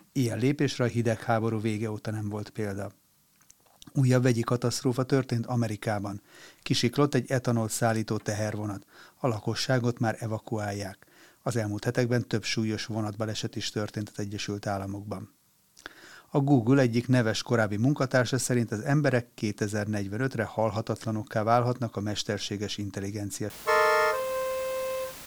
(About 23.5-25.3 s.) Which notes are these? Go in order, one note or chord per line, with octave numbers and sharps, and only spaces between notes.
A4 A#4 D#5 C6 C#6 E6
C5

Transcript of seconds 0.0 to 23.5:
Ilyen lépésre a hidegháború vége óta nem volt példa. Újabb vegyi katasztrófa történt Amerikában. Kisiklott egy etanol szállító tehervonat. A lakosságot már evakuálják. Az elmúlt hetekben több súlyos vonatbaleset is történt az Egyesült Államokban. A Google egyik neves korábbi munkatársa szerint az emberek 2045-re halhatatlanokká válhatnak a mesterséges intelligencia